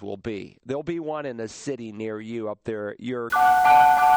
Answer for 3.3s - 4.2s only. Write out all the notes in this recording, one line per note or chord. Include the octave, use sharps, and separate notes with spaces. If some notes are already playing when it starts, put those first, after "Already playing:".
F#5 A5 D6 F#6
F#5 A5 D6 F#6
F#5 A5 D6 F#6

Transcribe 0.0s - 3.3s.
will be. There'll be one in a city near you up there. You're